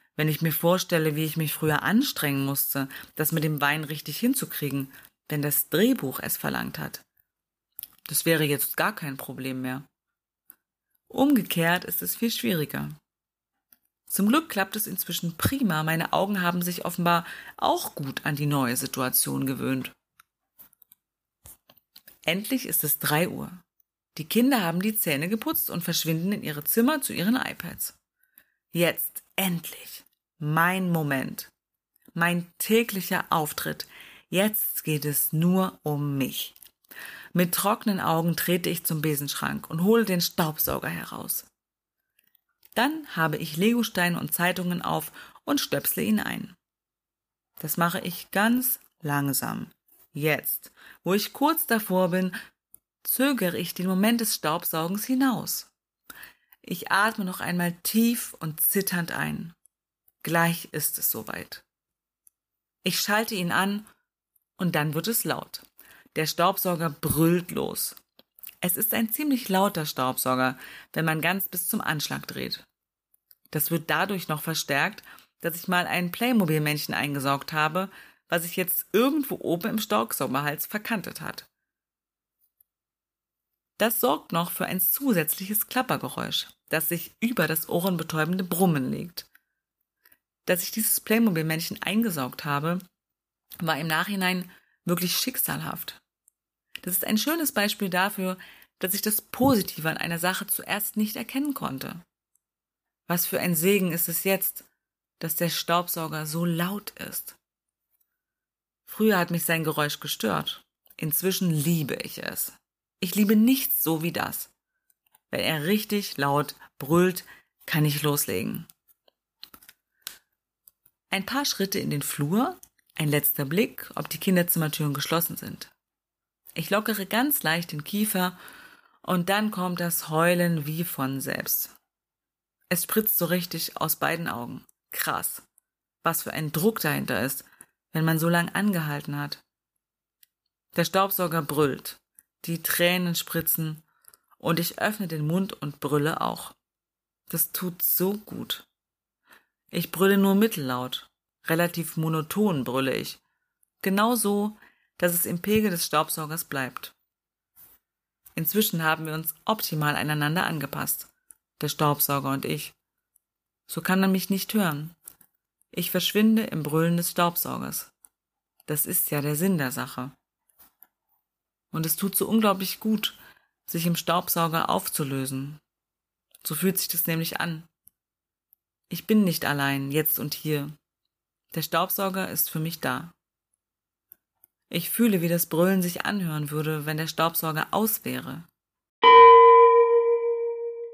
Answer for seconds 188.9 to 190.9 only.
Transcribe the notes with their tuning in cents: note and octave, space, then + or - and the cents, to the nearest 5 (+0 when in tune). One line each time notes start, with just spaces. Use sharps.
A#4 +0 B5 +30